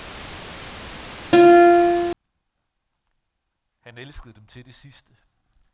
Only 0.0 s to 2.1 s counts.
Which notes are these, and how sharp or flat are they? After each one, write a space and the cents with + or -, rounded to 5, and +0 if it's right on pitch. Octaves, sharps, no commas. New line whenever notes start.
F4 -10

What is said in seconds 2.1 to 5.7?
Han elskede dem til det sidste,